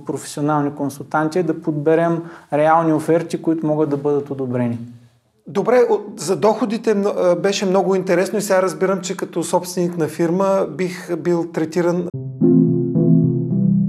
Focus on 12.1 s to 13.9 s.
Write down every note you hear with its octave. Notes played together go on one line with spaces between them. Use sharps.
C3
E3 A3 C4 F4
C3
E3 A3 C4 F4
C3
E3 G3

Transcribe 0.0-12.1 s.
професионални консултанти е да подберем реални оферти, които могат да бъдат одобрени. Добре, за доходите беше много интересно и сега разбирам, че като собственик на фирма бих бил третиран